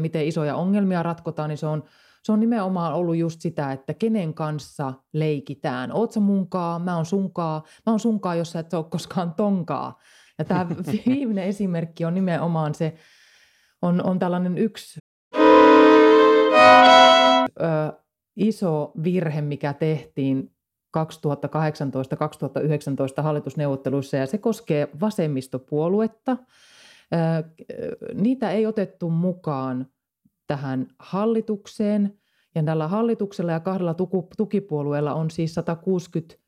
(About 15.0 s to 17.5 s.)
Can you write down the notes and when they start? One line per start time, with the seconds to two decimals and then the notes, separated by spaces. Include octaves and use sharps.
15.36 C#4 D#4 A4 B4 C5
16.11 C5
16.52 C4 D#5 F#5 B5
16.85 E5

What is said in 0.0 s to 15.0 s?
miten isoja ongelmia ratkotaan, niin se on se on nimenomaan ollut just sitä, että kenen kanssa leikitään. Oot sä munkaa, mä oon sunkaa, mä oon sunkaa, jos sä et ole koskaan tonkaa. Ja tämä viimeinen esimerkki on nimenomaan se, on, on tällainen yksi